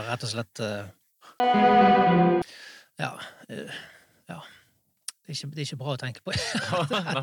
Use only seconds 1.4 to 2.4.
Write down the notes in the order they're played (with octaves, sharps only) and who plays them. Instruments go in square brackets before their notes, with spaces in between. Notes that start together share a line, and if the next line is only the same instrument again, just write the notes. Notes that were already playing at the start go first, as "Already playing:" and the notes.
Already playing: [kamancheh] B3
[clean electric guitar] G#3
G3
F3